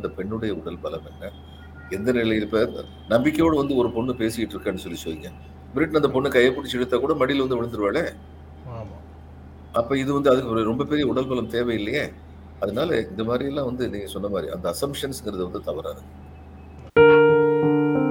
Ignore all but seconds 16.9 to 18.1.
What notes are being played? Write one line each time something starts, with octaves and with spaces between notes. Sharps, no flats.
D3 A#4
D3
D3
C4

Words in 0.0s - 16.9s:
அந்த பெண்ணுடைய உடல் பலம் என்ன? எந்த நிலையில் இப்போ நம்பிக்கையோடு வந்து ஒரு பொண்ணு பேசிக்கிட்டு இருக்கான்னு சொல்லி சொல்லுங்க. பிரிட்டன் அந்த பொண்ணு கையை பிடிச்சி எடுத்தால் கூட மடியில் வந்து விழுந்துருவாளே? அப்ப இது வந்து அதுக்கு ஒரு ரொம்ப பெரிய உடல் பலம் தேவையில்லையே. அதனால இந்த மாதிரி எல்லாம் வந்து நீங்க சொன்ன மாதிரி அந்த அசம்ஷன்ஸ்ங்கிறது வந்து தவறாது